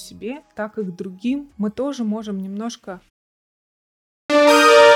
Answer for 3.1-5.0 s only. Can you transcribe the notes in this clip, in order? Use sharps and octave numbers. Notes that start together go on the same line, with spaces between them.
D4
A#4 D#6 G6
A#4 D5